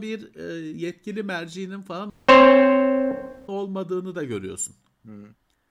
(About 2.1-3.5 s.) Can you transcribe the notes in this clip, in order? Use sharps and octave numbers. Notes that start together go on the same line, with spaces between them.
C4 C5 C#5